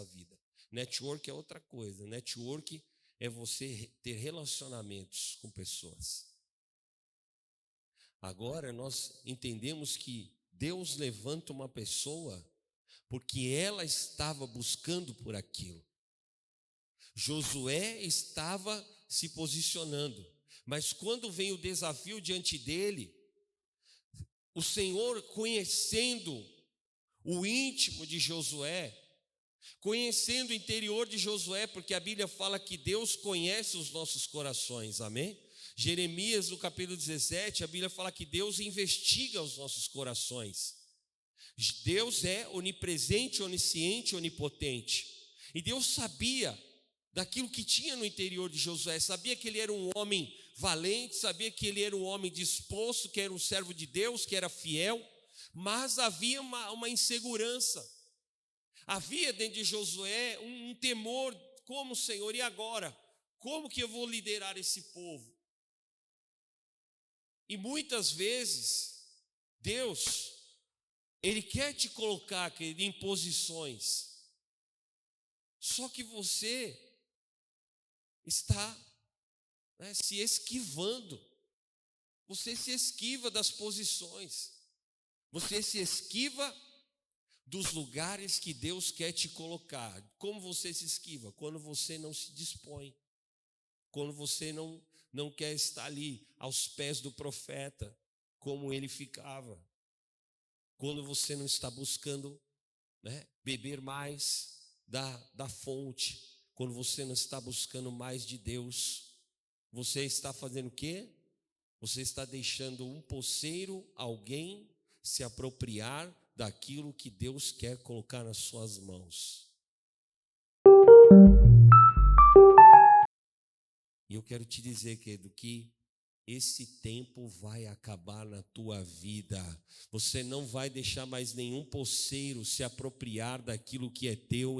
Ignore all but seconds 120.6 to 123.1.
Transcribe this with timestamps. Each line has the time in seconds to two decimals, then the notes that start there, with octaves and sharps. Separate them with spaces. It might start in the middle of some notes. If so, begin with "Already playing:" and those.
120.66 G4
120.88 A#4
121.11 G3
121.27 G#1
121.45 A#2
121.72 E6
121.97 G1
122.18 D6
122.36 G4
122.58 A5
122.73 G#5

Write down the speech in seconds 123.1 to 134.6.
E eu quero te dizer, querido, que esse tempo vai acabar na tua vida. Você não vai deixar mais nenhum poceiro se apropriar daquilo que é teu